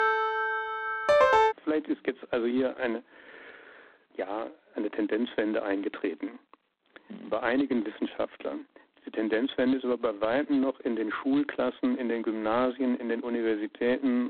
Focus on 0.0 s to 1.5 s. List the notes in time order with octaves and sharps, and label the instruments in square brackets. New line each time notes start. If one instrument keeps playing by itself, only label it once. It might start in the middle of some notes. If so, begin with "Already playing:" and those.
Already playing: [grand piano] A4 [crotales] E6 G6
[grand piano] D5
C5
A4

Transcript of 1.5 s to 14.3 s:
vielleicht ist jetzt also hier eine, ja, eine Tendenzwende eingetreten. Bei einigen Wissenschaftlern, Die Tendenzwende ist aber bei weitem noch in den Schulklassen, in den Gymnasien, in den Universitäten